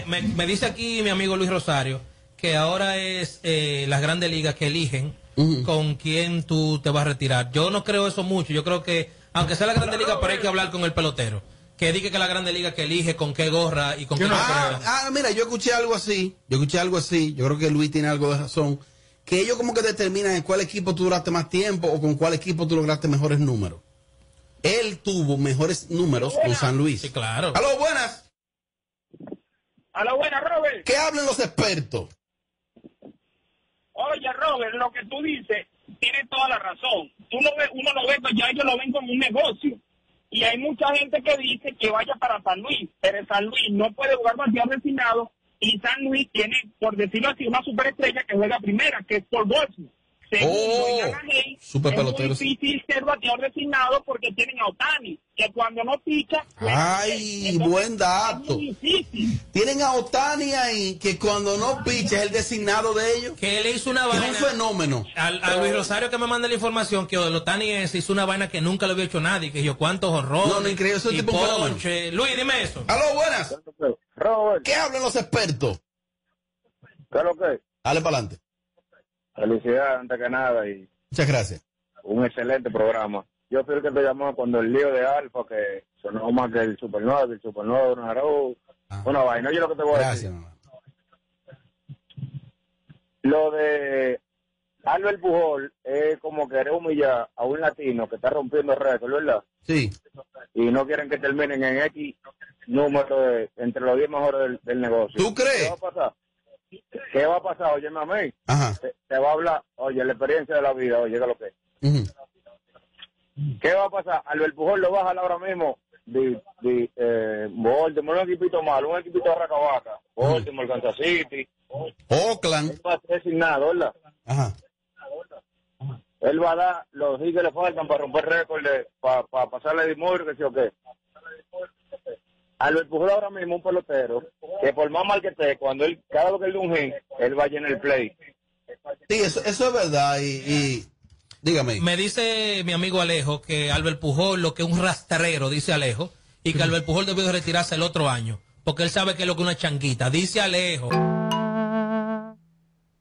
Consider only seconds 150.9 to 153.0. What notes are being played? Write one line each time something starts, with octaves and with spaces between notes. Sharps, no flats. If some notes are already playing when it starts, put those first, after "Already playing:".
E3 A3 F#4 G5
B5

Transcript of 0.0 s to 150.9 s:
Me, me- me dice aquí mi amigo Luis Rosario que ahora es eh, las grandes ligas que eligen con quién tú te vas a retirar. Yo no creo eso mucho. Yo creo que, aunque sea la grande liga, pero hay que hablar con el pelotero. Que diga que la grande liga que elige con qué gorra y con qué Ah, chaqueta. ah, mira, yo escuché algo así. Yo escuché algo así. Yo creo que Luis tiene algo de razón. Que ellos como que determinan en cuál equipo tú duraste más tiempo o con cuál equipo tú lograste mejores números. Él tuvo mejores números con San Luis. Sí, claro. Aló, buenas. A la buena, Robert. ¿Qué hablan los expertos? Oye, Robert, lo que tú dices tiene toda la razón. Tú lo ves, uno lo ve, pues ya ellos lo ven como un negocio. Y hay mucha gente que dice que vaya para San Luis, pero San Luis no puede jugar bateador designado y San Luis tiene, por decirlo así, una superestrella que juega primera, que es Paul Goldschmidt. Segundo, Oh, super es pelotero. muy difícil ser bateador designado porque tienen a Otani, que cuando no picha... Ay, Entonces, buen dato. Es muy difícil. Tienen a Otani ahí, que cuando no picha es el designado de ellos. Que él hizo una Es vaina. un fenómeno. Al, a Luis Rosario que me manda la información que Otani es, hizo una vaina que nunca lo había hecho nadie, que yo cuántos horrores. No, no, increíble, es un y tipo un. Luis, dime eso. Aló, buenas. Robert, ¿Qué hablan los expertos? ¿qué es lo que? Dale para adelante. Felicidades antes que nada y Muchas gracias. un excelente programa. Yo fui el que te llamó cuando el lío de Alfa, que sonó más que el Supernova, que el Supernova de Arau, Ah. una vaina. Oye lo que te voy a decir. Gracias, mamá. Lo de Albert Pujol es como querer humillar a un latino que está rompiendo récord, ¿verdad? Sí. Y no quieren que terminen en X número de, entre los 10 mejores del, del negocio. ¿Tú crees? ¿Qué va a pasar? ¿Qué va a pasar? Oye, mami. Ajá. Te, te va a hablar, oye, la experiencia de la vida, oye, ¿qué es lo que. ¿Qué va a pasar? Albert Pujol lo baja ahora mismo de, de eh, Baltimore, un equipito malo, un equipito de Racabaca, Baltimore, Kansas City. Oakland. Él va a ser sin nada, ¿verdad? Ajá. Él va a dar los hits que le faltan para romper récord, para, para pasarle de mover, que sí o qué. Albert Pujol ahora mismo un pelotero que por más mal que esté, cuando él, cada vez que él da un hit, él va a llenar el play. Sí, eso, eso es verdad. Y, y dígame. Me dice mi amigo Alejo que Albert Pujol lo que es un rastrero, dice Alejo, y que Albert Pujol debió de retirarse el otro año. Porque él sabe que es lo que es una changuita. Dice Alejo.